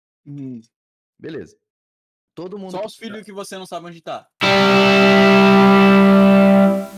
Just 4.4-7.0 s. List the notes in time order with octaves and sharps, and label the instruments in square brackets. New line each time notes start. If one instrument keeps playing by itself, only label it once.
[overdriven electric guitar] G3 E4